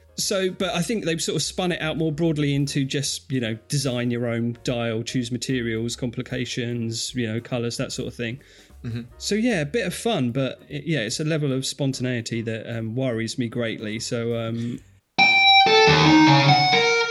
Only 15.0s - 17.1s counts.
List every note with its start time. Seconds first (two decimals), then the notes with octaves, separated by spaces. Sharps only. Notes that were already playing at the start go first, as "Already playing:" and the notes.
15.19 G5
15.67 A4
15.87 D#2
16.06 D#4
16.27 C#3
16.49 F#5
16.73 A#4